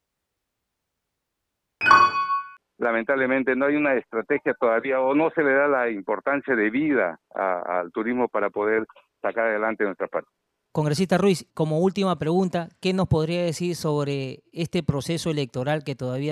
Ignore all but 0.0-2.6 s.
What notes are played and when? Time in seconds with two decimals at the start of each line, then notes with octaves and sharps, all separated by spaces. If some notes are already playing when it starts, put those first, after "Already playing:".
1.81 D#7
1.86 F#6
1.91 C#6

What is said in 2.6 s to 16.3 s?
lamentablemente no hay una estrategia todavía o no se le da la importancia de vida al turismo para poder sacar adelante nuestra parte. Congresista Ruiz, como última pregunta, ¿qué nos podría decir sobre este proceso electoral que todavía